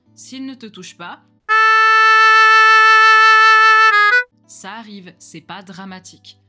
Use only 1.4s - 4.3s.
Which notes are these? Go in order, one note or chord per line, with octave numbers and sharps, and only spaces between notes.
A4
G#4
B4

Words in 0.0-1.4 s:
S'il ne te touche pas,